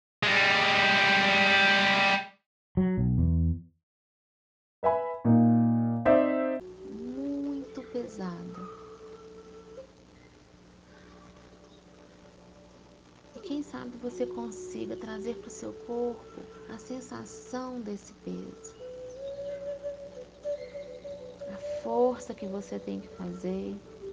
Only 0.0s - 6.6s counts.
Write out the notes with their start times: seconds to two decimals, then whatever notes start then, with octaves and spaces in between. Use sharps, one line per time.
0.23 G3 G#3
2.77 F#3
2.98 B1
3.18 E2
4.83 B4 E5 G#5 B5
5.25 A#2 A#3 D#4
6.05 C4 D#4 C5 D5 E5